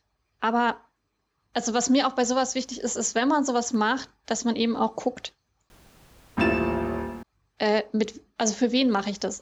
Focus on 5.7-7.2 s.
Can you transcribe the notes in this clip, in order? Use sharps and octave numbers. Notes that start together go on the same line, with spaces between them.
D#1 A1 E4 F4 A6 E7